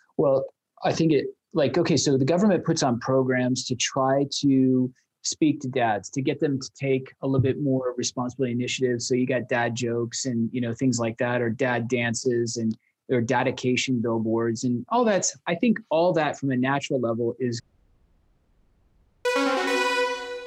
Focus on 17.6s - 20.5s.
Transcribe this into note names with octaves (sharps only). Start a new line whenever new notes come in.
B4
C#4
C4
F#4
B4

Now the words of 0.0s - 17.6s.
well i think it like okay so the government puts on programs to try to speak to dads to get them to take a little bit more responsibility initiative so you got dad jokes and you know things like that or dad dances and or dedication billboards and all that's i think all that from a natural level is